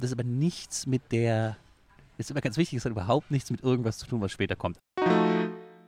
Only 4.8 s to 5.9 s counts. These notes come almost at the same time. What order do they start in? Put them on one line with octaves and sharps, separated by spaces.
F#4 D#4 F3 A3